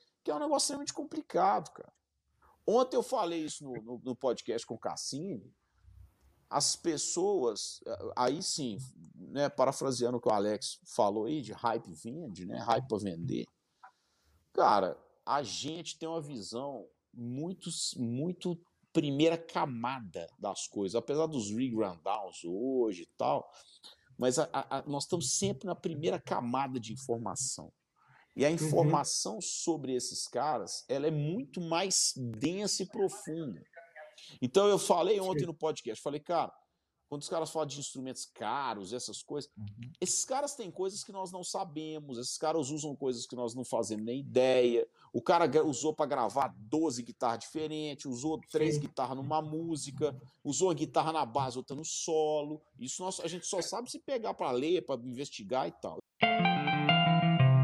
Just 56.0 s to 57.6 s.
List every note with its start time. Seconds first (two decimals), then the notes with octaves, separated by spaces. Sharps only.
56.23 A3 F5
56.39 F3
56.45 G5
56.56 D3
56.67 G5
56.73 D3
56.89 E3 F5
57.06 E3
57.22 E3
57.39 C3